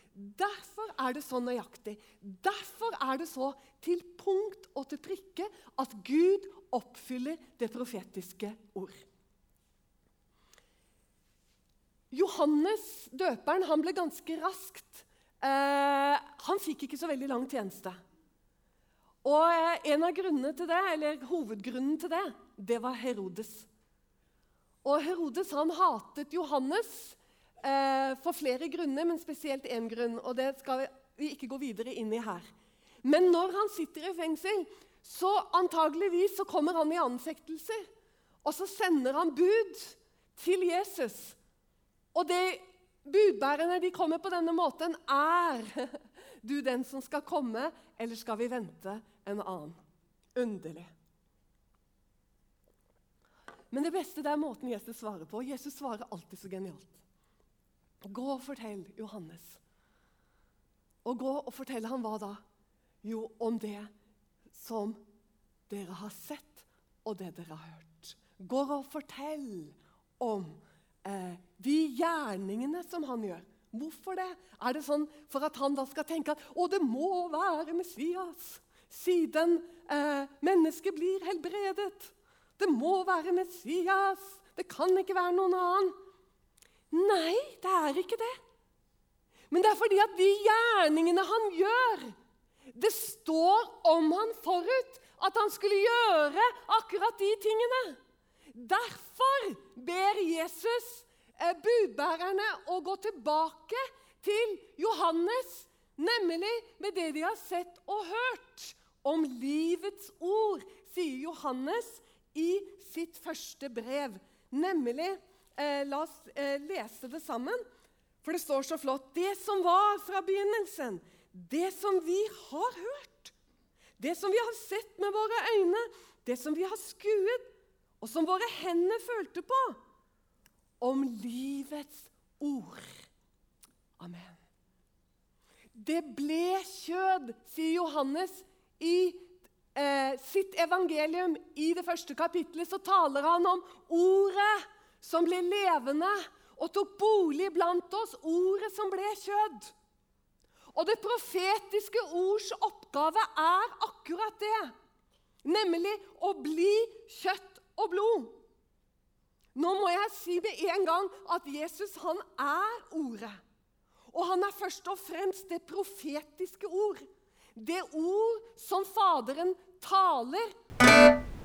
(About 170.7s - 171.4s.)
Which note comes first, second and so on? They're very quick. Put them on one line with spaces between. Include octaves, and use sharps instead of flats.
B3 A3 D4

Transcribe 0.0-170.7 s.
Derfor er det så nøyaktig. Derfor er det så til punkt og til prikke at Gud oppfyller det profetiske ord. Johannes døperen han ble ganske raskt eh, Han fikk ikke så veldig lang tjeneste. Og eh, en av grunnene til det, eller hovedgrunnen til det, det var Herodes. Og Herodes han hatet Johannes eh, for flere grunner, men spesielt én grunn. og Det skal vi ikke gå videre inn i her. Men når han sitter i fengsel, så antageligvis så kommer han i anfektelser. Og så sender han bud til Jesus. Og det budbærerne de kommer på denne måten, er du den som skal komme, eller skal vi vente en annen? Underlig. Men det beste det er måten Jesus svarer på. Jesus svarer alltid så genialt. Gå og fortell Johannes. Og gå og fortell ham hva da? Jo, om det som dere har sett, og det dere har hørt. Gå og fortell om eh, de gjerningene som han gjør. Hvorfor det? Er det sånn for at han da skal tenke at å, det må være Messias, siden eh, mennesket blir helbredet? Det må være Messias. Det kan ikke være noen annen. Nei, det er ikke det. Men det er fordi at de gjerningene han gjør Det står om han forut at han skulle gjøre akkurat de tingene. Derfor ber Jesus budbærerne å gå tilbake til Johannes, nemlig med det de har sett og hørt om livets ord, sier Johannes i sitt første brev. Nemlig eh, La oss eh, lese det sammen, for det står så flott. Det som var fra begynnelsen, det som vi har hørt, det som vi har sett med våre øyne, det som vi har skuet, og som våre hender følte på, om livets ord. Amen. Det ble kjød, sier Johannes i eh, sitt evangelium. I det første kapittelet så taler han om ordet som ble levende og tok bolig blant oss. Ordet som ble kjød. Og det profetiske ords oppgave er akkurat det. Nemlig å bli kjøtt og blod. Nå må jeg si med en gang at Jesus han er Ordet. Og han er først og fremst det profetiske ord. Det ord som Faderen taler,